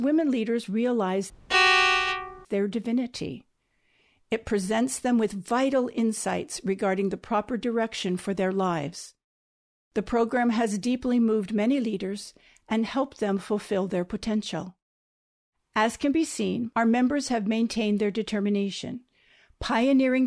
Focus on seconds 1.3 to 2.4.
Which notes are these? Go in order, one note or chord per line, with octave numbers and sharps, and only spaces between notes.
F#4 G4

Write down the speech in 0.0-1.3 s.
women leaders realize